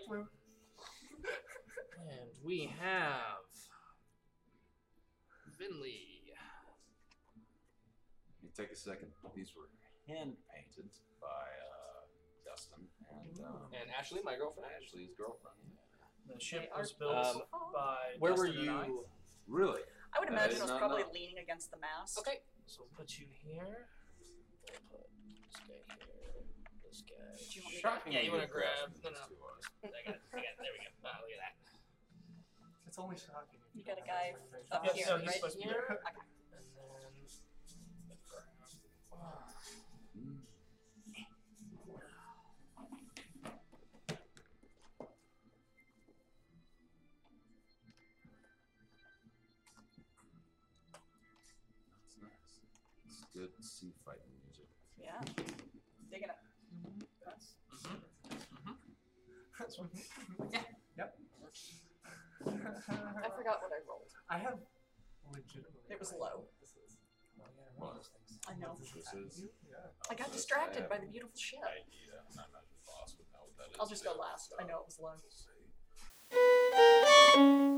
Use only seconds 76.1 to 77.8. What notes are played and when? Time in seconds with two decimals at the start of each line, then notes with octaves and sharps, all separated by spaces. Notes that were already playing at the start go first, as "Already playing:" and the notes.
76.33 B4
76.74 A#4 G5
77.04 D5 C#6
77.36 C#4